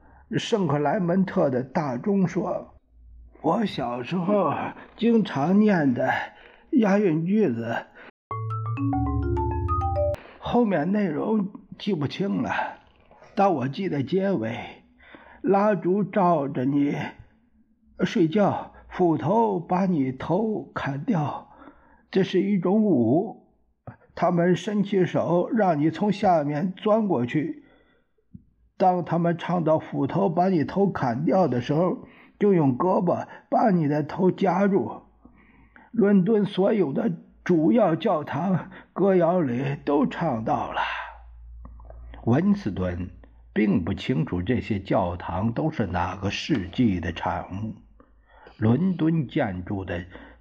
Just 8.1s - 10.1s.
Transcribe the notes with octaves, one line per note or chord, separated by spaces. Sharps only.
A2
E6
A#2
C#4
D2
G#2
F4
A5
F2
D#6
G5
D5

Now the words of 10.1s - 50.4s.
后面内容记不清了，但我记得结尾：蜡烛照着你睡觉，斧头把你头砍掉。这是一种舞，他们伸起手让你从下面钻过去。当他们唱到斧头把你头砍掉的时候。”就用胳膊把你的头夹住。伦敦所有的主要教堂歌谣里都唱到了。文斯顿并不清楚这些教堂都是哪个世纪的产物。伦敦建筑的